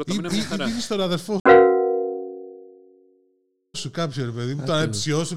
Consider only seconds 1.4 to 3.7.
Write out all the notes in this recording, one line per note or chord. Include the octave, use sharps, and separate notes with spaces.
C#4 F#4 A#4 B4 F5 F#5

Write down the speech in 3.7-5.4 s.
σου κάποιον, ρε παιδί μου, τον ανεψιό σου